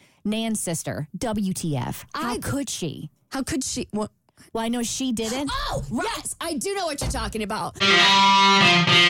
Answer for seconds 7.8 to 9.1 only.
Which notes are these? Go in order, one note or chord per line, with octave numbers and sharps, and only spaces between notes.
G3
F3
G3
F3
F3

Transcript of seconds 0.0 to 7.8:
Nan's sister, WTF. How could she? How could she? What? Well, I know she didn't. Oh, yes, I do know what you're talking about.